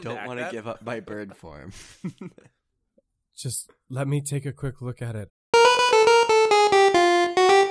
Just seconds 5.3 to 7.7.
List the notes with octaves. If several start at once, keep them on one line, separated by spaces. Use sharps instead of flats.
A#4
B4
B4
A4
A#4
A4
G#4
G4
F4
F#4
G4